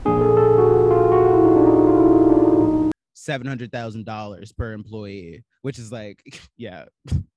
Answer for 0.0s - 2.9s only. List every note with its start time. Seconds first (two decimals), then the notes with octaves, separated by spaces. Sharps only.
0.05 A#2 F3 A#3 D4 G#4
0.21 A4
0.37 A4
0.58 F#4
0.69 F4
0.91 F4
1.12 F#4
1.33 E4
1.45 D#4
1.56 D4
1.66 D#4
1.87 F4
1.97 E4
2.13 D#4
2.29 D4
2.45 D#4
2.61 A2 F3 A#3 D#4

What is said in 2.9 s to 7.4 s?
seven hundred thousand dollars per employee, which is like, yeah.